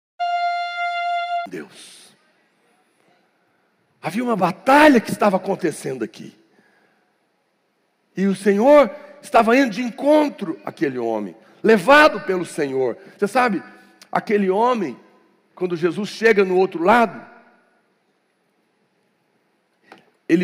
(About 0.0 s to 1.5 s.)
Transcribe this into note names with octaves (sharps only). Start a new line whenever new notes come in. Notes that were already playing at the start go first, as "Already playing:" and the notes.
F5